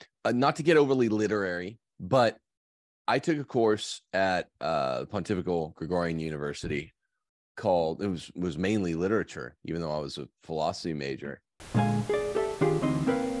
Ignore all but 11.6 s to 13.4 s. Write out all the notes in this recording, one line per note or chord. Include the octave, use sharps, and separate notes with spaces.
A#2 D3 G#3 F5 G#5
G#4 D5
G4 A4 E5
D#3 D4 F4 G4 G#4
D2 E3 C4 D#4 D#5 C6
A#3 C4 A#4 B4 C#5 F5